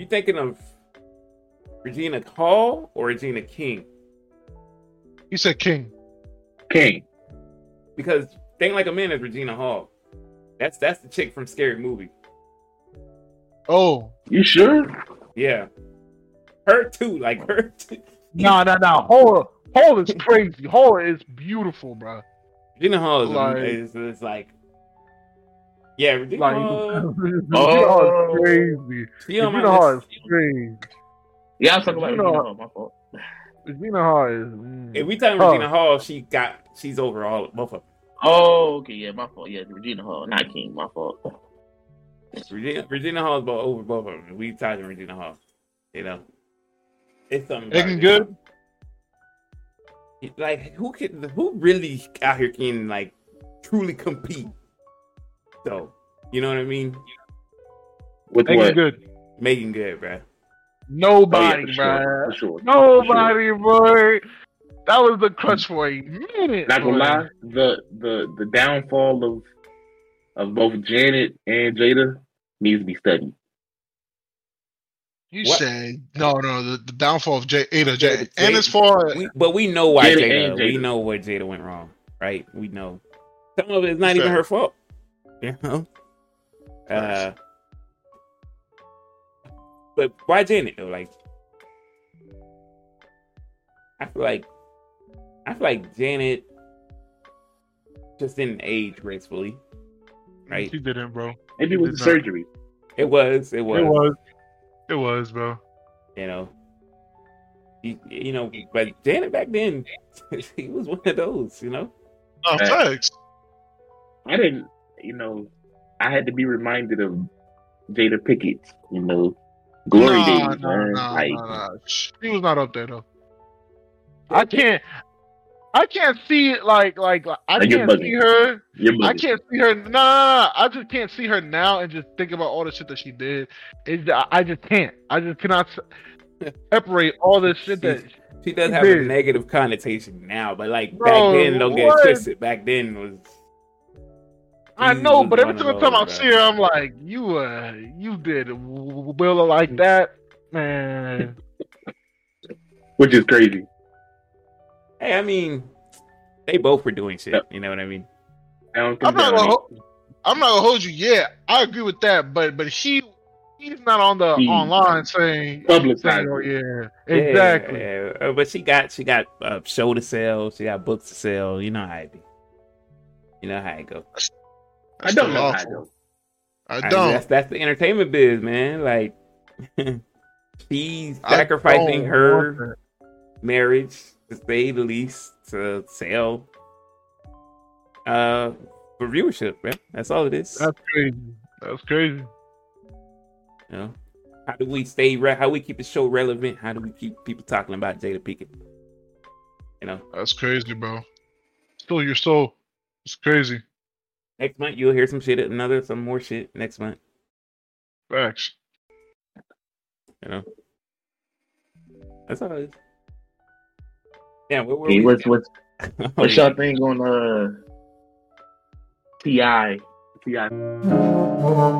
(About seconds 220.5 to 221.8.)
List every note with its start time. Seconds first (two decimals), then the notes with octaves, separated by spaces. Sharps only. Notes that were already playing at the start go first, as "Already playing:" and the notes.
Already playing: A#2 D4
220.83 G3
220.89 D3 F3 G#3 D#4
221.39 D3
221.48 D#3
221.55 D3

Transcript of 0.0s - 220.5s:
You thinking of Regina Hall or Regina King? You said King. King. Because Think Like a Man is Regina Hall. That's that's the chick from Scary Movie. Oh, You sure? Yeah. Her too, like her too. nah, nah, nah. Horror, horror is crazy. Horror is beautiful, bro. Regina Hall is, Like- is, is like Yeah, Regina Like, Hall. Regina Oh. Hall is crazy. She on my Regina Hall is list. crazy. Yeah, I was talking about You know- Regina Hall, my fault. Regina Hall is. mm. If we talking Huh. Regina Hall, she got she's over all both of them. Oh, okay, yeah, my fault. Yeah, Regina Hall, not King, my fault. Regina, Regina Hall is bo- over both of them. We talking Regina Hall. You know. It's something Looking good. Like who can who really out here can like truly compete? So you know what I mean? With Looking what? good. Making good, bruh. Nobody, Oh, yeah, for bro. sure, for sure. Nobody, boy. That was the crutch for a minute. Not gonna lie, the the the downfall of of both Janet and Jada needs to be studied. You What? said no, no. The, the downfall of Jada, Ada, Yeah, J, and as far as We, but we know why Jada Jada. and We know where Jada went wrong, right? We know some of it's not Sure. even her fault. You know. Uh, but why Janet though? Like, I feel like I feel like Janet just didn't age gracefully, right? She didn't, bro. Maybe it was the surgery. It was, it was, It was. It was, bro. you know. You, you know, but Janet back then, he was one of those, you know. No, Right. facts. I didn't, you know, I had to be reminded of Jada Pinkett's, you know, glory Nah, days, nah, man. nah, like, nah, nah. She was not up there though. I can't. I can't see it like like, like I can't bugging. see her. I can't see her. Nah, no, no, no. I just can't see her now and just think about all the shit that she did. It's, I- I just can't. I just cannot separate all this shit that. She does She have a negative connotation now, but like Bro, back then, don't get it twisted. Back then was I she know, but every one of single time I those, see her, I'm like, you, uh, you did Willa like that, man. Which is crazy. Hey, I mean, they both were doing shit. Yep. You know what I mean? I don't I'm not that- gonna. Ho- I'm not gonna hold you. Yeah, I agree with that. But but she, he's not on the He- online saying, Publicized saying, oh, yeah, Yeah, exactly. yeah, Uh, But she got she got a show to sell. She got books to sell. You know how it be. You know how it go. I don't know how awful. though. I I mean, don't. that's that's the entertainment biz, man. Like she's sacrificing don't her marriage to say the least to sell uh for viewership, man. That's all it is. That's crazy. That's crazy. You know, how do we stay? Re- how we keep the show relevant? How do we keep people talking about Jada Pinkett? You know, That's crazy, bro. Still, you're so It's crazy. Next month you'll hear some shit, at another some more shit next month. Facts. You know, that's all it is. Yeah, where were Hey, we? what's what's what's yeah. y'all think on uh T.I. T.I.